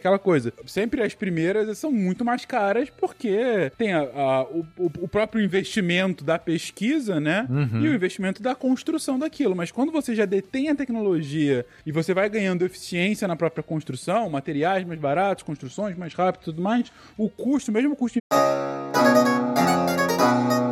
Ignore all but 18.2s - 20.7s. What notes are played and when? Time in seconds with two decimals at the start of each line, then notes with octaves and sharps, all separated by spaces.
18.31 C#2 C#3 D#5
18.94 C#2 B4
18.98 B2
19.05 C#5
19.15 D#5
19.25 C#5
19.56 F2 C#3 F5
19.67 F#5
19.88 F5
19.98 C#5
20.09 A#4
20.19 C#2 B2 B4
20.50 D#5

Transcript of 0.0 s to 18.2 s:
aquela coisa, sempre as primeiras são muito mais caras porque tem a- a- o, o- o próprio investimento da pesquisa, né, Uhum. e o investimento da construção daquilo. Mas quando você já detém a tecnologia e você vai ganhando eficiência na própria construção, materiais mais baratos, construções mais rápidas e tudo mais, o custo, mesmo o custo de